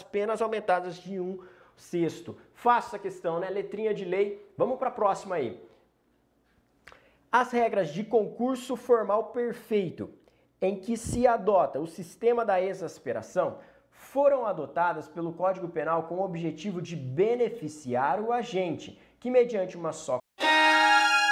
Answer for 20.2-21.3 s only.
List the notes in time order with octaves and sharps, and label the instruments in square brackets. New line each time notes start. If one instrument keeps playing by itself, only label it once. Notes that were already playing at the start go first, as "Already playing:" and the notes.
[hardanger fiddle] D#4 G4 [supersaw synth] G#5 F6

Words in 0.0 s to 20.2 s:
penas aumentadas de um sexto. Faça a questão, né? Letrinha de lei. Vamos para a próxima aí. As regras de concurso formal perfeito, em que se adota o sistema da exasperação, foram adotadas pelo Código Penal com o objetivo de beneficiar o agente que, mediante uma só